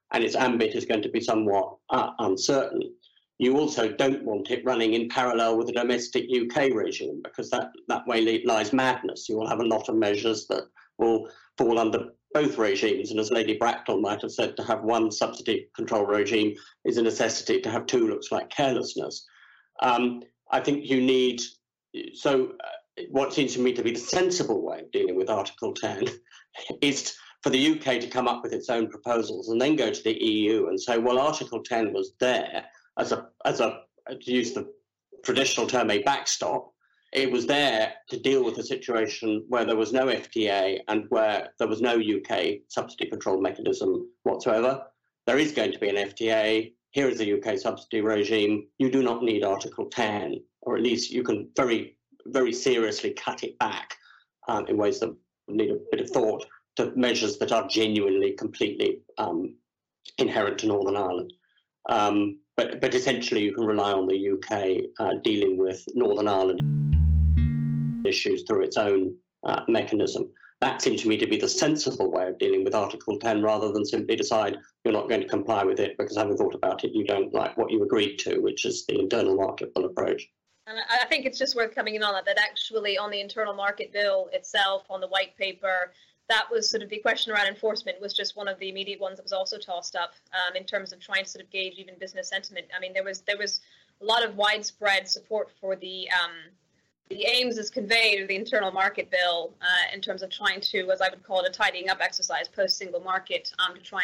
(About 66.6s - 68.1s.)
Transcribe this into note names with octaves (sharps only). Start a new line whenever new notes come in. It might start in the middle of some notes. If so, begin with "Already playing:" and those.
Already playing: D3 A3
D#2
D3 A#3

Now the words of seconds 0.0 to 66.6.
and its ambit is going to be somewhat uh, uncertain. You also don't want it running in parallel with the domestic UK regime because that, that way lies madness. You will have a lot of measures that will fall under both regimes. And as Lady Bracknell might have said, to have one subsidy control regime is a necessity. To have two looks like carelessness. Um, I think you need. So, uh, what seems to me to be the sensible way of dealing with Article 10 is for the UK to come up with its own proposals and then go to the EU and say, well, Article 10 was there as a, as a to use the traditional term, a backstop it was there to deal with a situation where there was no FTA and where there was no UK subsidy control mechanism whatsoever. There is going to be an FTA. Here is the UK subsidy regime. You do not need Article 10, or at least you can very, very seriously cut it back um, in ways that need a bit of thought to measures that are genuinely, completely um, inherent to Northern Ireland. Um, but, but essentially, you can rely on the UK uh, dealing with Northern Ireland